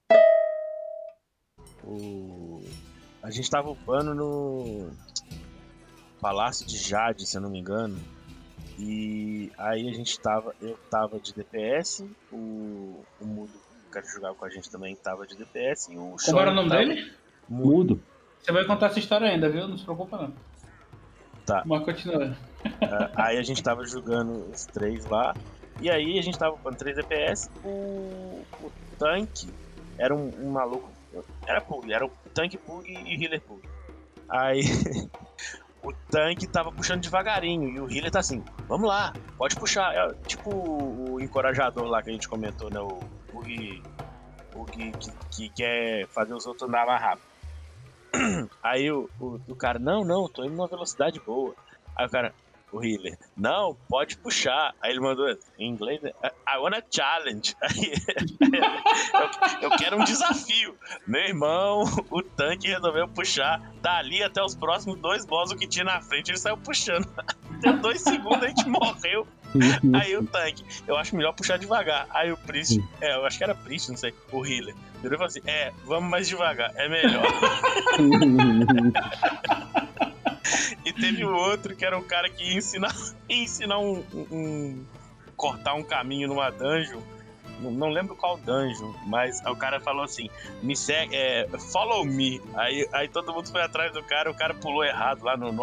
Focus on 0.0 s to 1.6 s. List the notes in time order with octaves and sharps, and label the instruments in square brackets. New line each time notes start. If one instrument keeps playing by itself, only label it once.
[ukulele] D#5 E5